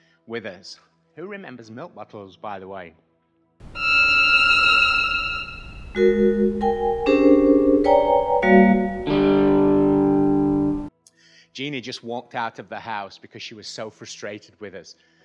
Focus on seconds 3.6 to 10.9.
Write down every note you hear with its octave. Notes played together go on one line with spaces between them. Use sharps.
E6 F6
G#3 F#4 A#4
A#4 G5 G#5
C#4 D4 G4 G#4 A#4 C5
B4 C#5 D5 G5 G#5 A#5
G3 A#3 F#4 F5
D3 G3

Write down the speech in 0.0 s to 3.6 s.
with us. Who remembers milk bottles, by the way?